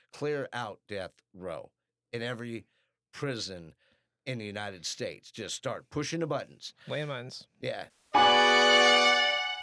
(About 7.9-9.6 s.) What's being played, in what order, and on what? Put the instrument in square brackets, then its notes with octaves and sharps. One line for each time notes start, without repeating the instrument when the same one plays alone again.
[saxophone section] B3 F#4 G#4 [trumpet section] D5 [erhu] F#5 [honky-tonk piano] G#5 B5 D6